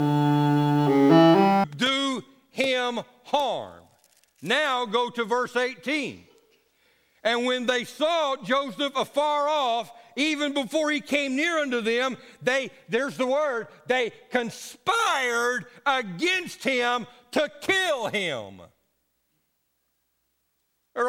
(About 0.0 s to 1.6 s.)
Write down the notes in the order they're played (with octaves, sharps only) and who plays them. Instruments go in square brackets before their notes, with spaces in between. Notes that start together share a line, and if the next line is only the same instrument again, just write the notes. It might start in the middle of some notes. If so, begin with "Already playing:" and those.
Already playing: [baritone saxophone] D3
C#3
E3
G3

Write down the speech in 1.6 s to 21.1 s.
do him harm. Now go to verse 18. And when they saw Joseph afar off, even before he came near unto them, they, there's the word, they conspired against him to kill him. Their